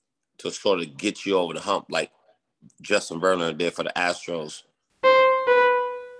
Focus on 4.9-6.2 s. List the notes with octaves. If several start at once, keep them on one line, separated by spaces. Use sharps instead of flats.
C5
B4